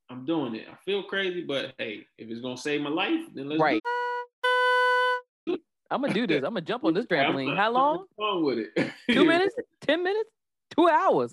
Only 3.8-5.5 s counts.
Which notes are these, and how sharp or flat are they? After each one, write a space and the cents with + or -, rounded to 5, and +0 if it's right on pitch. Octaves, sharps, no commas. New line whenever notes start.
B4 -25
B4 +20